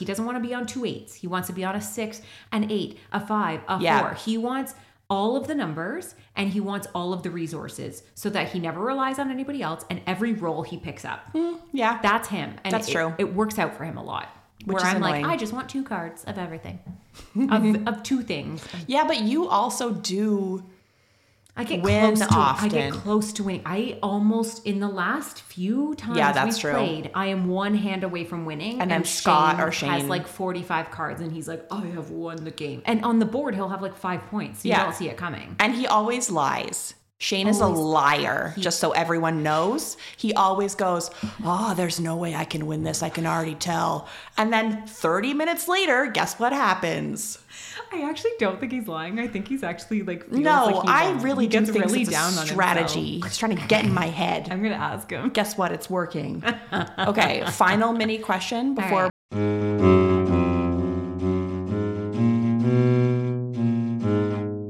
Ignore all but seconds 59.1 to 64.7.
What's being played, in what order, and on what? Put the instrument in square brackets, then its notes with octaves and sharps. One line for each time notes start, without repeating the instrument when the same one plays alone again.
[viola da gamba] G#2
F#2
F2
F#2
F#2
G#2
A#2
B2
A#2
G#2